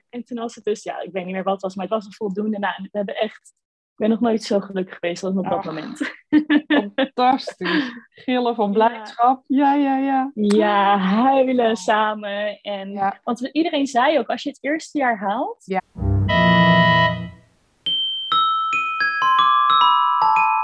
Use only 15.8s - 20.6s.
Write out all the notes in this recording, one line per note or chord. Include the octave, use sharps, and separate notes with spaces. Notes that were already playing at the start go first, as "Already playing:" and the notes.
C2 G2
F2 A#2 E3 D#5 E5 B5
G7
E6
D#7
G#6
C6
D6
E6
B5
A5
D#7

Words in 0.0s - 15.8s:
En toen was het dus, ja, ik weet niet meer wat het was, maar het was een voldoende. Nou, en we hebben echt, ik ben nog nooit zo gelukkig geweest als op dat Ach. moment. Fantastisch. Gillen van blijdschap. Ja, ja, ja. Ja, huilen samen. En, Ja. Want iedereen zei ook, als je het eerste jaar haalt, Ja.